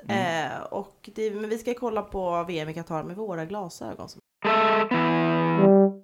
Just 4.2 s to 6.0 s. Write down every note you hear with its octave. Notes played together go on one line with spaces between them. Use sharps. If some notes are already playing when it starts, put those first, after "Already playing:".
G#3 A4 E5
E3 B3
G3